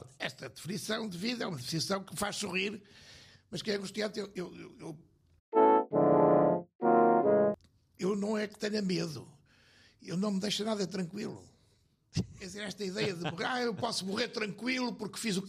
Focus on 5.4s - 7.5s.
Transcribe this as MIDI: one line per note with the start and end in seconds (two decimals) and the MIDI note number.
5.54 5.77 57
5.54 5.77 59
5.54 5.77 61
5.54 5.77 64
5.54 5.77 66
5.54 5.77 69
5.92 6.53 40
5.92 6.53 45
5.92 6.53 50
5.92 6.53 51
5.92 6.53 53
5.92 6.53 56
6.81 7.19 51
6.81 7.19 54
6.81 7.19 58
6.81 7.19 60
6.81 7.19 65
7.22 7.49 33
7.22 7.49 49
7.22 7.49 56